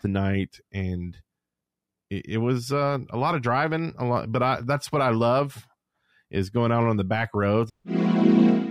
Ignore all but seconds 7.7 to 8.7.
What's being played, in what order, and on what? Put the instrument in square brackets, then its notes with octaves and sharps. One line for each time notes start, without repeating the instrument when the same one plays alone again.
[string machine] F3 G#3 A#3 C4 E4 F#4